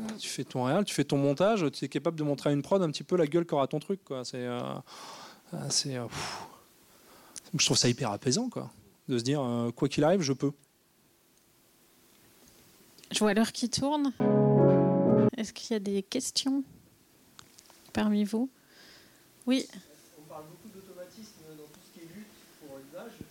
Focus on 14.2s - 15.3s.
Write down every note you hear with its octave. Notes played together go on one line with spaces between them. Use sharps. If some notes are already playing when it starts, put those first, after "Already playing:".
Already playing: C#3 G#3 B3
F#3 C#4 E4
B2 A3 C#4 G#4